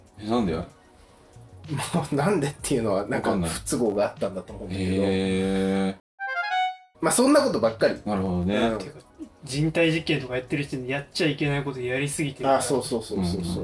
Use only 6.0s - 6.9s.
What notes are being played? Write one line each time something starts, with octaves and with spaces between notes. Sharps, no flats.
G5
C5
F5
G#5
F#5